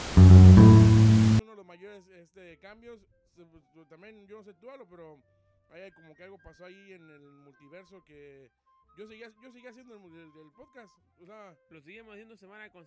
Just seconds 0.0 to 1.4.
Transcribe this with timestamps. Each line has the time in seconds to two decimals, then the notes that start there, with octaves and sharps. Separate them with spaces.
0.17 F#2
0.30 F#2
0.57 A2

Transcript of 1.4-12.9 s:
uno de los mayores este, cambios. Pues, También, yo no sé tú, Alo, pero hay como que algo pasó ahí en el multiverso que yo seguía, yo seguía haciendo el, el- el podcast. O sea, Lo seguimos haciendo semana con